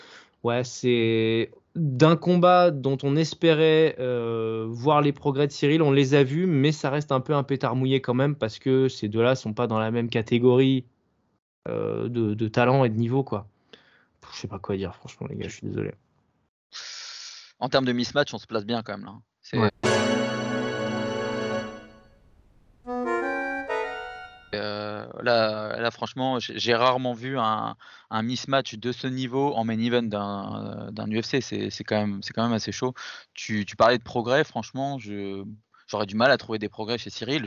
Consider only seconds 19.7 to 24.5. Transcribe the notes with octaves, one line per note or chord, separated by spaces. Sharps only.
G#2 B2 A3 C#5 F#6
B3
F4 A#4
C#4 G5
A4 B4 D#5 E5 A#5
F#5 F6